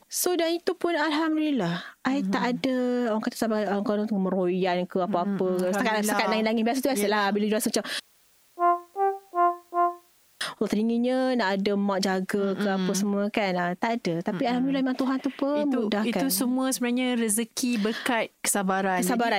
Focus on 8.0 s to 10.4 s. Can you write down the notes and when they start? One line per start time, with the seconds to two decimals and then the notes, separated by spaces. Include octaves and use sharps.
8.60 F4
8.98 G4
9.36 F4
9.75 F4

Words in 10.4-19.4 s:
Oh teringinnya Nak ada mak jaga ke apa semua kan. Ha, Tak ada. Tapi Alhamdulillah memang Tuhan tu itu pemudahkan itu semua sebenarnya rezeki berkat kesabaran. Kesabaran.